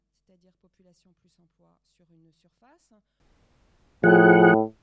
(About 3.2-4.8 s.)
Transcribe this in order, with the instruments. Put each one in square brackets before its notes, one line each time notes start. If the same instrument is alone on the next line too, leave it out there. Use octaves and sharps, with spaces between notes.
[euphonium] A2 [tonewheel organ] F3 G#4 F#5